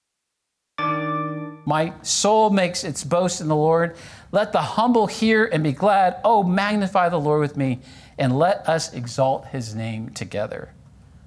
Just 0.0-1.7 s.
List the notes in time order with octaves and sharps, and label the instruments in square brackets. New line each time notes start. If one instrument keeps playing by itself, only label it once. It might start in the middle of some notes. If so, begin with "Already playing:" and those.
[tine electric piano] D#3 D4 A6 [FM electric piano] D6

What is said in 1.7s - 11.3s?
My soul makes its boast in the Lord. Let the humble hear and be glad. Oh, magnify the Lord with me, and let us exalt his name together.